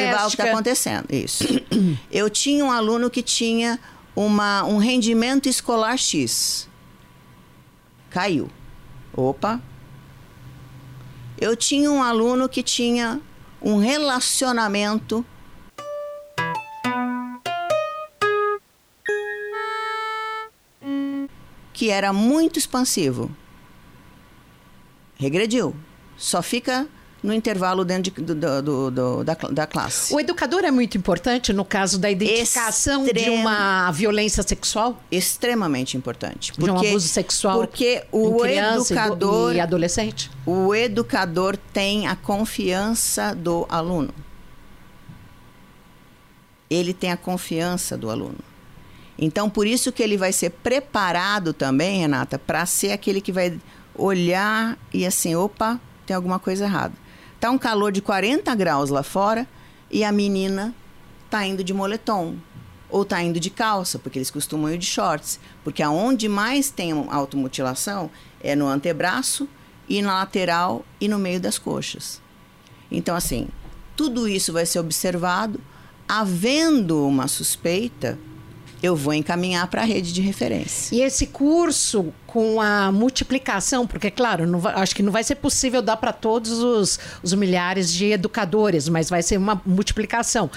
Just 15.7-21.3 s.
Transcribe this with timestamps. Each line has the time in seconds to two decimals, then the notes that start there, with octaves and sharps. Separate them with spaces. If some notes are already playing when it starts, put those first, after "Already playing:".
15.78 D5
16.38 E3
16.55 A5
16.84 B3
17.46 F4
17.70 D#5
18.22 G#4
19.06 G#4 G#6 A#6
19.53 A4
20.83 C#4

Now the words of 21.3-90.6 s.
que era muito expansivo. Regrediu. Só fica no intervalo dentro de, do, do, do, da, da classe. O educador é muito importante no caso da identificação Extrem... de uma violência sexual? Extremamente importante. Porque, de um abuso sexual porque o educador e adolescente? O educador tem a confiança do aluno. Ele tem a confiança do aluno. Então, por isso que ele vai ser preparado também, Renata, para ser aquele que vai olhar e assim, opa, tem alguma coisa errada. Tá um calor de 40 graus lá fora e a menina tá indo de moletom ou tá indo de calça, porque eles costumam ir de shorts, porque aonde mais tem automutilação é no antebraço e na lateral e no meio das coxas. Então assim, tudo isso vai ser observado, havendo uma suspeita, eu vou encaminhar para a rede de referência. E esse curso com a multiplicação, porque, claro, vai, acho que não vai ser possível dar para todos os, os, milhares de educadores, mas vai ser uma multiplicação.